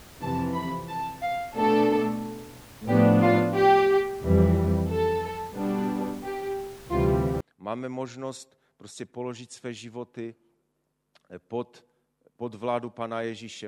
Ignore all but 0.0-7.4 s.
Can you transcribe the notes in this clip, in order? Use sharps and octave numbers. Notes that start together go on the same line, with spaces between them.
F2 C3 E3 A5
B5
A5
F5
B2 A3 D4 A4
A2 F3 B3 D4 G4
F4
G4
F2 E3 G3
A4
B2 G3 B3 D4
G4
D2 C3 E3 G3 F4